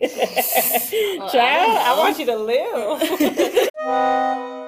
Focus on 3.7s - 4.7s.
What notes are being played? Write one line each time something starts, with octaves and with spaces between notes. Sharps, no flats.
C4 B4 D#5 F#5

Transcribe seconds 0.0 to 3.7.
well, Child, I, I, want you to live.